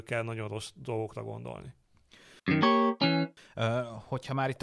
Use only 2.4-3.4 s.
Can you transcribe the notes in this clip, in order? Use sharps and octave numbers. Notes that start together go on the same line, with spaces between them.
F#2 D#3
A#3 G4 C#5
E3 C#4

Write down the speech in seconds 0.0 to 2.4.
kell nagyon rossz dolgokra gondolni.